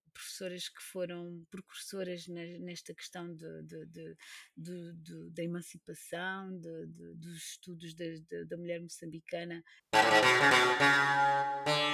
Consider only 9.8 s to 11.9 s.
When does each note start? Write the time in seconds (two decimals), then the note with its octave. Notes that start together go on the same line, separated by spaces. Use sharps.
9.93 G#2
10.02 A2
10.11 G#2
10.23 B2
10.41 C#3
10.51 B2
10.80 C#3
11.66 D3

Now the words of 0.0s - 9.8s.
professoras que foram precursoras nesta questão de, de, de, da emancipação, dos estudos da mulher moçambicana